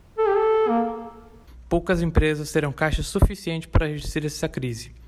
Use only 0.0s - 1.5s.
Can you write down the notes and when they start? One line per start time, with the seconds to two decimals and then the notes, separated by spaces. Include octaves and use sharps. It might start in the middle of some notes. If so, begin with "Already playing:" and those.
0.18 A4
0.27 G4
0.36 A4
0.68 A#3